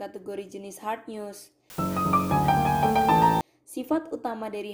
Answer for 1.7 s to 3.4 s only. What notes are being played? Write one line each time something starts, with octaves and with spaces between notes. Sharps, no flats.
F#1 E6
D#6
F#1
D6
D2 G#5
G5
A#3
G#5
A3 G5
G5
A1 A5
A#5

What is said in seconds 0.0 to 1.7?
kategori jenis hard news.